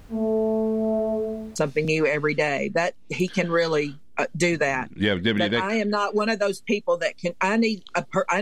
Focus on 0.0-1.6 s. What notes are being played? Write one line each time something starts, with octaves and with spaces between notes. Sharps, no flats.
A3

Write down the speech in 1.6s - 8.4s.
something new every day. That he can really uh, do that. Yeah, Debbie, that- I am not one of those people that can. I need a per, I